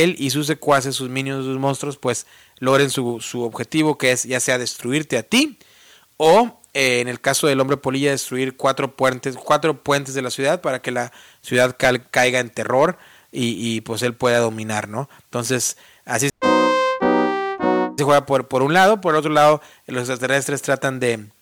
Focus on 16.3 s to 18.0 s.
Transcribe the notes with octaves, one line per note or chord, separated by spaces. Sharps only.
F#3 B3 D#4 C5
F#3 B3 D#4 G4
F#3 B3 D#4 F#4